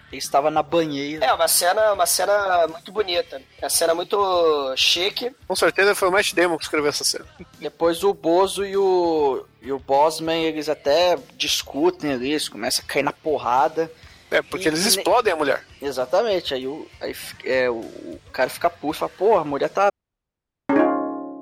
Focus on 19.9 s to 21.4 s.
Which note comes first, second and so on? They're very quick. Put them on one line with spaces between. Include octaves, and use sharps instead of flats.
C#4 G#4 D#4 F4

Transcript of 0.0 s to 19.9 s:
Ele estava na banheira. É, uma cena, uma cena muito bonita. É uma cena muito chique. Com certeza foi o Matt Damon que escreveu essa cena. Depois o Bozo e o, e o Bosman, eles até discutem ali, eles começam a cair na porrada. É, porque E- eles explodem a mulher. Exatamente, aí, o, aí é, o, o cara fica puto, fala, porra, a mulher tá